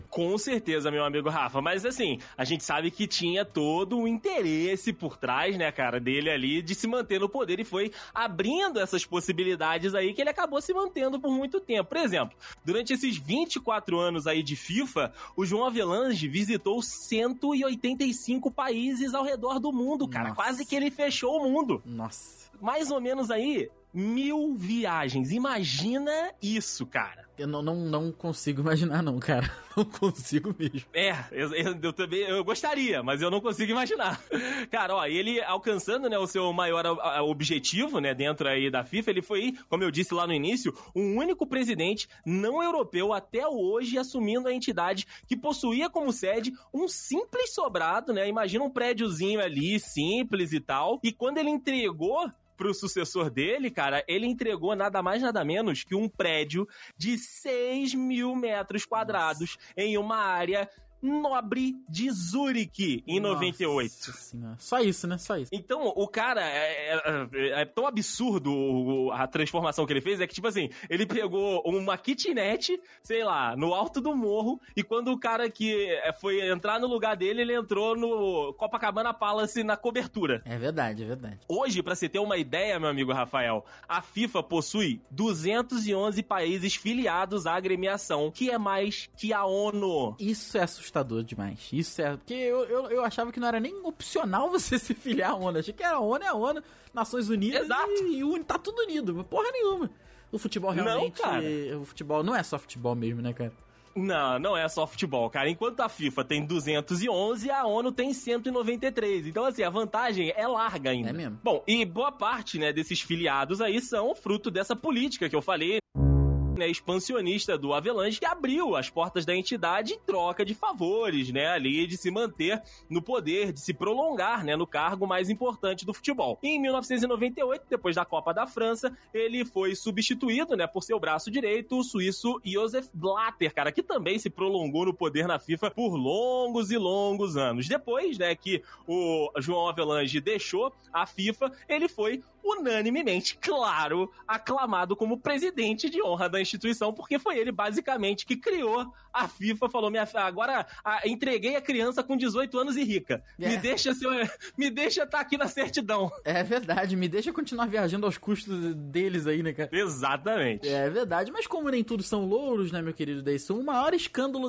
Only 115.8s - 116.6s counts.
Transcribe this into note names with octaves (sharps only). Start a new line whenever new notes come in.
C#2